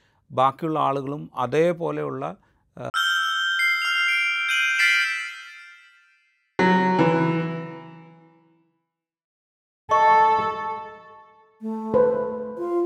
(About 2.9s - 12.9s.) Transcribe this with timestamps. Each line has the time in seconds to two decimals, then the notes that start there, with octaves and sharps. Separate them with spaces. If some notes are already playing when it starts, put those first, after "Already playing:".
2.94 E6 F6 G6 G7
3.59 C7
3.82 F6 F7
4.08 D7
4.49 G6 D#7 F#7
4.78 F6 A6 B6 C7 D7 E7
6.59 F#3
6.99 E3
9.91 A4 D#5 C#6
11.61 A3
11.94 B4 C5
12.58 F4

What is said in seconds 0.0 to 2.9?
ബാക്കിയുള്ള ആളുകളും അതേപോലെയുള്ള